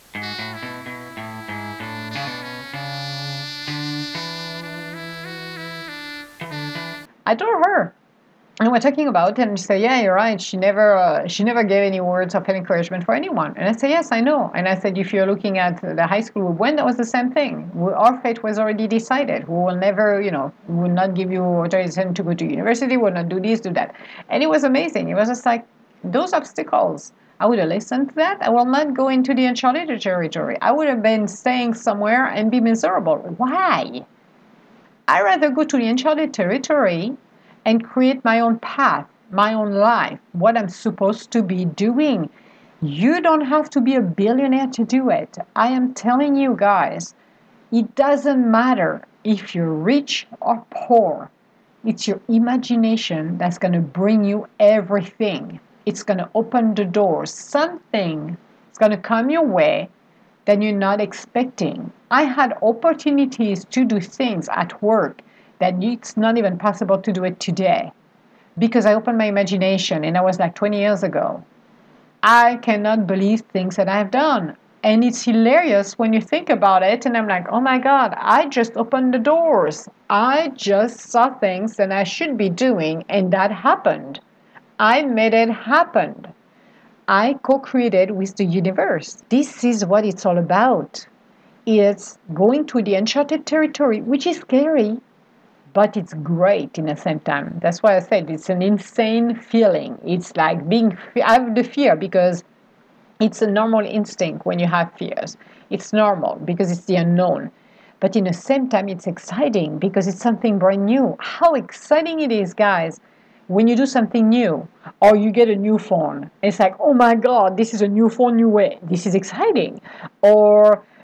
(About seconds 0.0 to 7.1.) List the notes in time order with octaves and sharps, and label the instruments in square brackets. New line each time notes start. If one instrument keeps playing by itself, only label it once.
[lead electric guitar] G#2
[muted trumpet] F#4
[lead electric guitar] A2
[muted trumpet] E4
[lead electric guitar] B2
B2
A2
G#2
[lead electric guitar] A2 [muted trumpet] D4
[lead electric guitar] C#3 [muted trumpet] D4
[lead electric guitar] B2
[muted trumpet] C#4
[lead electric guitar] C#3 [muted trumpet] D4
[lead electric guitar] D3
E3
[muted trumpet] D4
E4
F#4
E4
D4
[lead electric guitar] E3
[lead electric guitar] D3 [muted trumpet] D4
[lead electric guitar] E3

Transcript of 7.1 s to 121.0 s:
I told her, and we're talking about it, and she said, "Yeah, you're right. She never, uh, she never gave any words of encouragement for anyone." And I said, "Yes, I know." And I said, "If you're looking at the high school when that was the same thing. Our fate was already decided. We will never, you know, we will not give you authorization to go to university. We'll not do this, do that." And it was amazing. It was just like those obstacles. I would have listened to that. I will not go into the uncharted territory. I would have been staying somewhere and be miserable. Why? I rather go to the uncharted territory and create my own path, my own life, what I'm supposed to be doing. You don't have to be a billionaire to do it. I am telling you guys, it doesn't matter if you're rich or poor. It's your imagination that's going to bring you everything. It's going to open the doors. Something is going to come your way that you're not expecting. I had opportunities to do things at work that it's not even possible to do it today because I opened my imagination and I was like 20 years ago. I cannot believe things that I've done. And it's hilarious when you think about it. And I'm like, oh my God, I just opened the doors. I just saw things that I should be doing, and that happened. I made it happen. I co created with the universe. This is what it's all about. It's going to the uncharted territory, which is scary, but it's great in the same time. That's why I said it's an insane feeling. It's like being, I have the fear because it's a normal instinct when you have fears. It's normal because it's the unknown. But in the same time, it's exciting because it's something brand new. How exciting it is, guys, when you do something new or you get a new phone. It's like, oh my God, this is a new phone, new way. This is exciting. Or